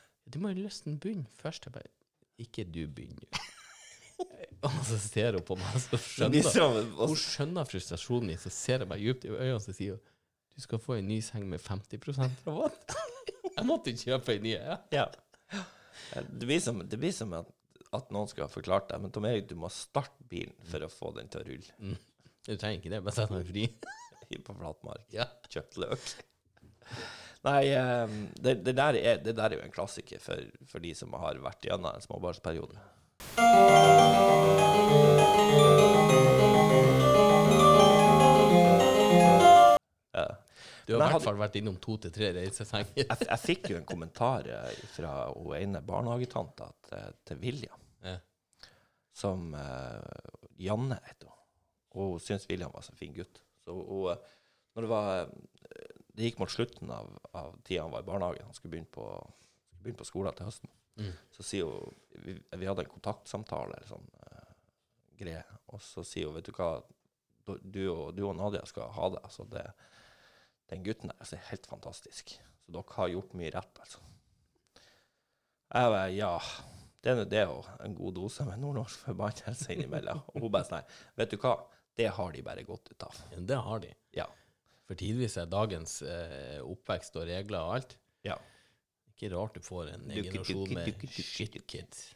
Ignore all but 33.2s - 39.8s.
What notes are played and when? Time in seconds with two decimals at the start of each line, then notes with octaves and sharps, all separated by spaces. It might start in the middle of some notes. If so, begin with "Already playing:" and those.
33.38 A#3 F5
33.53 G3
33.68 D#3 F5
33.76 G5
33.83 G2 F5
33.98 A#3 G5
34.13 G3
34.28 D#3
34.43 G2
34.58 D#4 G#5
34.73 G#3
34.88 D3
35.03 G2
35.18 D#4 G#5
35.34 G#3 A#5
35.49 D3
35.59 D6
35.64 G2
35.78 G#3 D#6
35.94 D#3
36.09 C3 D#6
36.25 C2
36.38 G#3
36.54 D#3
36.70 C3
36.84 C2
37.00 D4
37.14 G#3
37.29 D#3
37.45 D#2
37.51 D#6
37.59 D4 D6
37.74 G#3
37.79 G5
37.90 D#3
37.99 G#5
38.05 D#2
38.20 C4 G#5
38.35 G#3
38.50 F3
38.65 G2
38.80 C4 A#5
38.95 G#3
39.00 A#5
39.10 F3
39.20 G#5
39.26 G2
39.40 F4 F5
39.56 D4